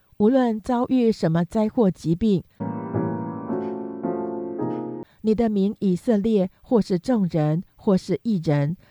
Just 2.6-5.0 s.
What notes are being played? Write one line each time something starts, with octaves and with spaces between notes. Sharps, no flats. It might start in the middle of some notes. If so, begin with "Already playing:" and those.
Already playing: A2 E3 G3 A#3 C#4
A2 E3 G3 A#3 C#4
F3 A3 C#4 F#4
F3 A3 C#4 F#4
C3 F3 A#3 D#4 G#4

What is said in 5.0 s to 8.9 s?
你的民以色列，或是众人，或是一人。